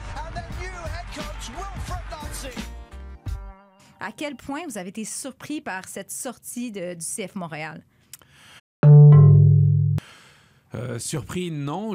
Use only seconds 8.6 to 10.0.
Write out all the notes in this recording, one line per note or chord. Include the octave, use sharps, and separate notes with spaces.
D3
G#2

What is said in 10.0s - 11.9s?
Euh, surpris, non.